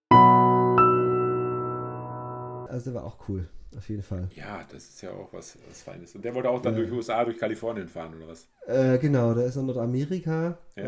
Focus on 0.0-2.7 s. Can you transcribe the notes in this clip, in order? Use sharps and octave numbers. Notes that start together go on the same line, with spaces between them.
B2 F#3 B5
E6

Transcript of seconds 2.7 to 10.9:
Also der war auch cool, auf jeden Fall. Ja, das ist ja auch was, was Feines. Und der wollte auch dann durch USA, durch Kalifornien fahren, oder was? Äh, genau, der ist in Nordamerika Ja.